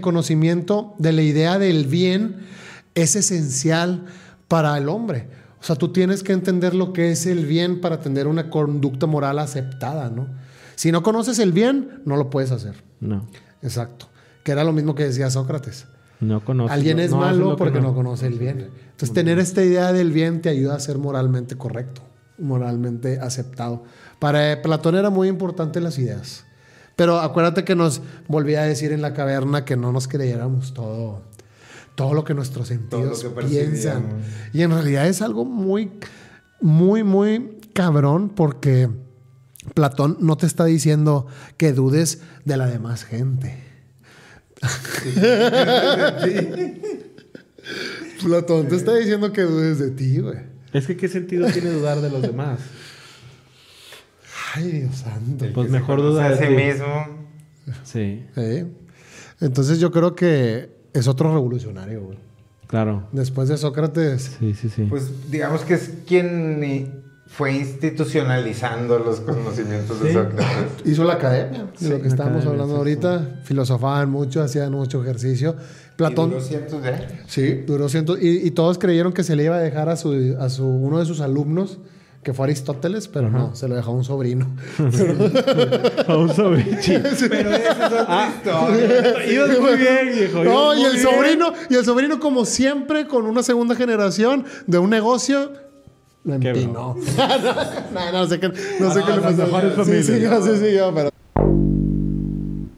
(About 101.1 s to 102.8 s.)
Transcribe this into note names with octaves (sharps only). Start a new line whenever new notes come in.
G1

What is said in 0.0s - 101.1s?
conocimiento de la idea del bien es esencial para el hombre. O sea, tú tienes que entender lo que es el bien para tener una conducta moral aceptada, ¿no? Si no conoces el bien, no lo puedes hacer. No. Exacto. Que era lo mismo que decía Sócrates. No conoce. Alguien es no, malo lo que porque no. conoce el bien. Entonces, tener esta idea del bien te ayuda a ser moralmente correcto, moralmente aceptado. Para Platón era muy importante las ideas. Pero acuérdate que nos volvía a decir en la caverna que no nos creyéramos todo, todo lo que nuestros sentidos que piensan. Y en realidad es algo muy, muy, muy cabrón porque Platón no te está diciendo que dudes de la demás gente. Platón te está diciendo que dudes de ti, güey. Es que qué sentido tiene dudar de los demás. Ay, Dios santo. Pues mejor duda de sí mismo. Sí, Sí. Entonces yo creo que es otro revolucionario, güey. claro. Después de Sócrates. Sí, sí, sí. Pues digamos que es quien fue institucionalizando los conocimientos de Sí. Sócrates. Hizo la academia, de lo que estábamos academia, hablando sí, ahorita. Filosofaban mucho, hacían mucho ejercicio. Y Platón. duró cientos de años. Sí, duró ciento. Y, y todos creyeron que se le iba a dejar a su, a su uno de sus alumnos, que fue Aristóteles, pero no, se lo dejó a un sobrino. A un sobrino. Pero esa es otra historia. Ibas muy bien, viejo. No, y el bien. sobrino, y el sobrino, como siempre, con una segunda generación de un negocio, lo empinó. no, no, sé qué, no sé Ah, qué le pasó. Sí, sí, yo, sí, sí, yo, pero